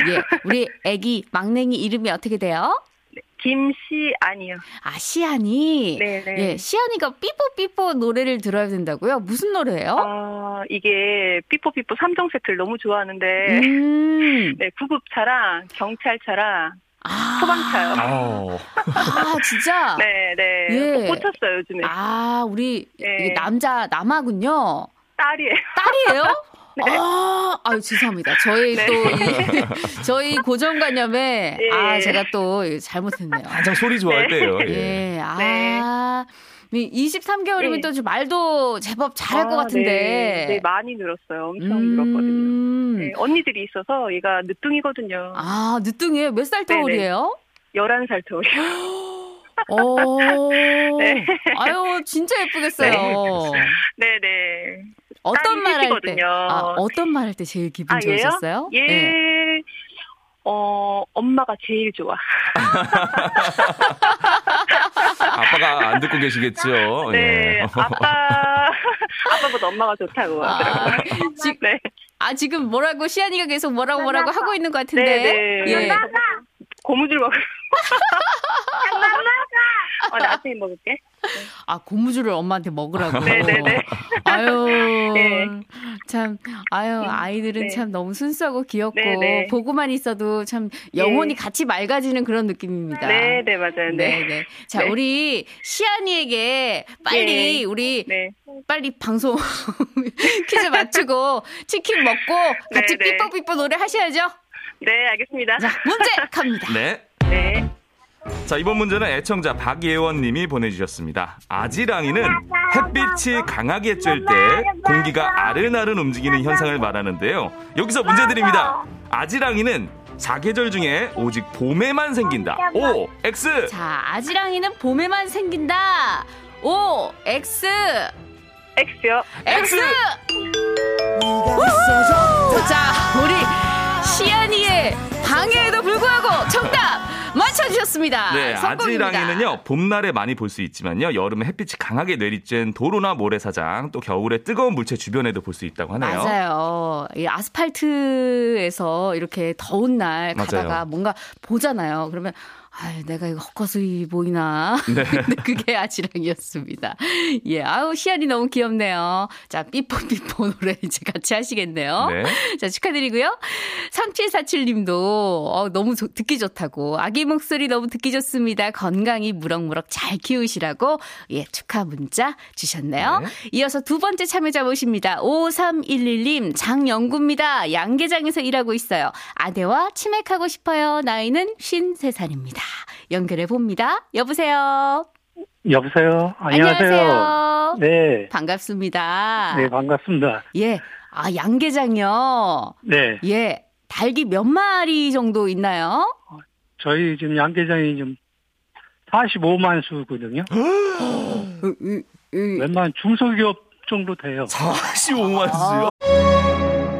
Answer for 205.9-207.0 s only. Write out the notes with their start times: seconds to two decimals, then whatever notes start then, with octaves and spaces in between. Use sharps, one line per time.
206.04 E2 C#3 E3 G3 C#5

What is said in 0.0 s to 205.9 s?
예. 우리 애기 막냉이 이름이 어떻게 돼요? 김씨아니요. 아, 시안이. 네, 네. 예, 시안이가 삐뽀삐뽀 노래를 들어야 된다고요? 무슨 노래예요? 아, 이게 삐뽀삐뽀 3종 세트를 너무 좋아하는데, 음. 네, 구급차랑 경찰차랑 아. 소방차요. 어, 아, 진짜? 네, 네. 예. 또 꽂혔어요, 요즘에. 아, 우리 네. 이게 남자, 남아군요. 딸이에요. 딸이에요? 네. 아, 아유, 죄송합니다. 저희 네. 또, 이, 저희 고정관념에, 예. 아, 제가 또 잘못했네요. 한창 소리 좋아할 네. 때예요. 예. 예, 아. 23개월이면 네. 또 말도 제법 잘할 것 아, 같은데. 네, 네, 많이 늘었어요. 엄청 늘었거든요. 음. 네, 언니들이 있어서 얘가 늦둥이거든요. 아, 늦둥이에요? 몇 살. 터울이에요? 11살 터울이요. 오. 네. 아유, 진짜 예쁘겠어요. 네, 네. 어떤 딸이 말할 때? 아, 어떤 말할 때 제일 기분 아? 좋으셨어요? 얘, 네. 어, 엄마가 제일 좋아. 아빠가 안 듣고 계시겠죠. 네, 예. 아빠, 아빠보다 엄마가 좋다고 아, 하더라고요. 지- 네. 아, 지금 뭐라고, 시안이가 계속 뭐라고 뭐라고 하고 있는 것 같은데. 네, 네. 예. 고무줄 먹을. 어, 나중에 먹을게. 아, 고무줄을 엄마한테 먹으라고. 네, 네, 네. 아유, 네. 참, 아유, 아이들은 네. 참 너무 순수하고 귀엽고, 네, 네. 보고만 있어도 참 영혼이 네. 같이 맑아지는 그런 느낌입니다. 네, 네, 맞아요. 네, 네. 네. 자, 네. 우리 시안이에게 빨리 네. 우리 네. 빨리 방송 퀴즈 맞추고 치킨 먹고 같이 네, 네. 삐뽀삐뽀 노래 하셔야죠. 네, 알겠습니다. 자, 문제 갑니다. 네. 네. 자, 이번 문제는 애청자 박예원 님이 보내주셨습니다. 아지랑이는 햇빛이 강하게 �쬐� 때 공기가 아른아른 움직이는 현상을 말하는데요. 여기서 문제 드립니다. 아지랑이는 사계절 중에 오직 봄에만 생긴다. O, X. 자, 아지랑이는 봄에만 생긴다. O, X, X요. X. 자, 우리 시안이의 방해에도 불구하고 정답 맞춰주셨습니다. 네, 성공입니다. 아지랑이는요, 봄날에 많이 볼 수 있지만요, 여름에 햇빛이 강하게 내리쬐는 도로나 모래사장, 또 겨울에 뜨거운 물체 주변에도 볼 수 있다고 하네요. 맞아요. 이 아스팔트에서 이렇게 더운 날 가다가 맞아요. 뭔가 보잖아요. 그러면 아유, 내가 이거 헛것이 보이나? 네. 근데 그게 아지랑이었습니다. 예, 아우, 시안이 너무 귀엽네요. 자, 삐뽀삐뽀 노래 이제 같이 하시겠네요. 네. 자, 축하드리고요. 3747 님도, 어, 너무 좋- 듣기 좋다고. 아기 목소리 너무 듣기 좋습니다. 건강히 무럭무럭 잘 키우시라고, 예, 축하 문자 주셨네요. 네. 이어서 두 번째 참여자 모십니다. 5311님, 장영구입니다. 양계장에서 일하고 있어요. 아내와 치맥하고 싶어요. 나이는 53살입니다. 연결해 봅니다. 여보세요? 여보세요. 안녕하세요. 네. 반갑습니다. 네, 반갑습니다. 예. 아, 양계장이요. 네. 예. 닭이 몇 마리 정도 있나요? 저희 지금 양계장이 좀 45만 수거든요. 으. 웬만한 중소기업 정도 돼요. 45만 수요.